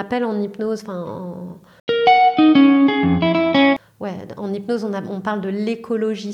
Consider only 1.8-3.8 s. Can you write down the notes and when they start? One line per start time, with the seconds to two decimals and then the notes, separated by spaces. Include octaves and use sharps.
1.89 A#4
2.07 F#5
2.38 D#4
2.55 C#4
2.88 G#4
3.03 F2
3.22 E4
3.35 E4
3.55 C#4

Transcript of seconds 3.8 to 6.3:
ouais, en hypnose, on, parle de l'écologie,